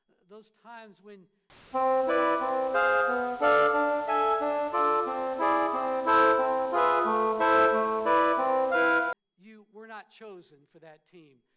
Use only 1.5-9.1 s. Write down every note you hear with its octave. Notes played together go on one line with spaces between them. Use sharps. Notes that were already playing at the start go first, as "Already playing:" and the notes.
C4
E4 B4 D5
C4
G#4 C5 F5
B3
D4 A4 D5 F5
D4
A4 E5 G#5
D4
F4 A4 D5
C4
E4 G#4 D5
C4
E4 A4 C5
C4
F4 G#4 B4 E5
A3
E4 A4 C5 E5
A3
E4 B4 D5
C4
E4 B4 F5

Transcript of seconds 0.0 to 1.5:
Those times when